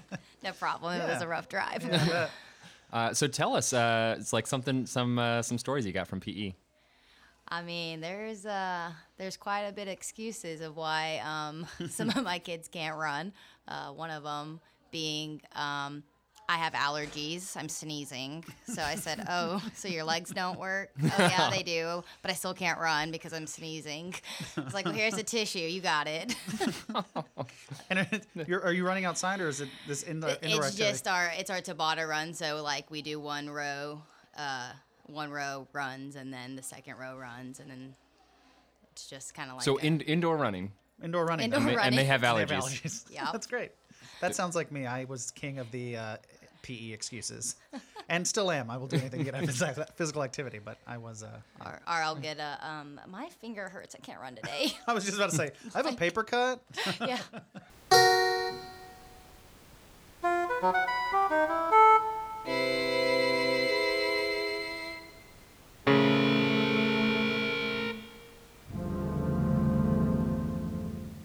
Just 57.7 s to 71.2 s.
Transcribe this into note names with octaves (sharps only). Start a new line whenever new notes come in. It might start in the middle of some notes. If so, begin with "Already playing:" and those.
F#4 A#4
F4
B4
F#3
F#5
B5
G4
D#4
E4
A4
C3 E4 B4 C5 C7
G#4
C#3 A3 A#4 C5
G1 E2 C#3 F3 A3